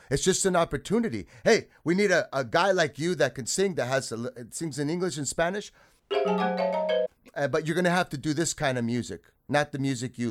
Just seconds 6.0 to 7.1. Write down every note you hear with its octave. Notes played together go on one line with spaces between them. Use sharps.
G4 G#4 C5 E5 F5
F#3 G#4 G#5 A5
A3 C5 F#5 G#5 D6
C#5 E5 F5 A5
D#5 A#5
B4 C5 D#5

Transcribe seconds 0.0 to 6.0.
It's just an opportunity. Hey, we need a, a guy like you that can sing, that has a, sings in English and Spanish,